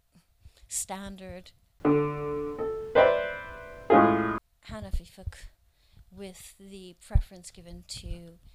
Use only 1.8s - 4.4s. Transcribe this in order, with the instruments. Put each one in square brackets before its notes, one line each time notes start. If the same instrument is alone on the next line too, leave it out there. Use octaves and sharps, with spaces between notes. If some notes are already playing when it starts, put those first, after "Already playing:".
[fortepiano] D3
A4
B4 C5 D5 E5
A2 G#3 C#4 F4 G#4